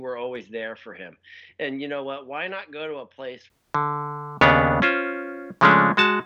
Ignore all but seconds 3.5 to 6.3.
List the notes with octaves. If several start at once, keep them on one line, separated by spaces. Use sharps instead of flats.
D3
D#2 C#3 B3 D4 B4 C#5
C#4 F4 C5
C#3 F3 G#3 A3 C#4 D4
G#3 F#4 A5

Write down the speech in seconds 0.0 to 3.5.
were always there for him. And you know what? Why not go to a place